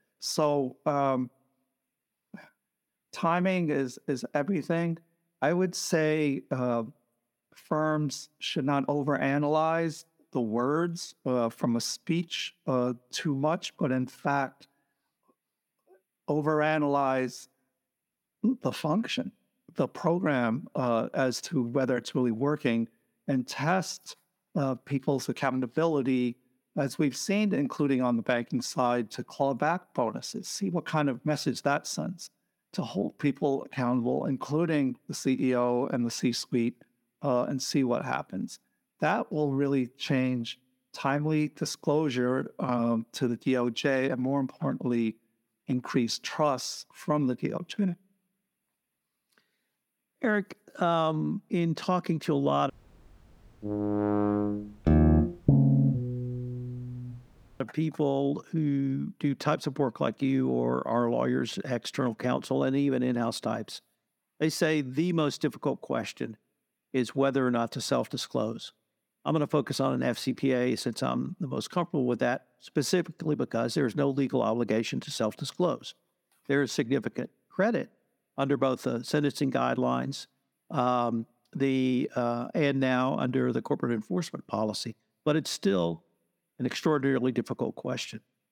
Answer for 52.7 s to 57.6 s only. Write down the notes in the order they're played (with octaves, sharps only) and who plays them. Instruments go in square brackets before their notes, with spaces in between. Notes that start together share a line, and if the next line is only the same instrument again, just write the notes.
[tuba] G#2
[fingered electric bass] D#2 [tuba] F3
[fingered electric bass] C#3 A3 C4
B2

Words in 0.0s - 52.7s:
So, um, timing is is everything. I would say uh, firms should not overanalyze the words uh, from a speech uh, too much, but in fact, overanalyze the function, the program, uh, as to whether it's really working, and test uh, people's accountability, as we've seen, including on the banking side, to claw back bonuses, see what kind of message that sends to hold people accountable, including the CEO and the C suite, uh, and see what happens. That will really change timely disclosure um, to the DOJ and, more importantly, increase trust from the DOJ. Eric, um, in talking to a lot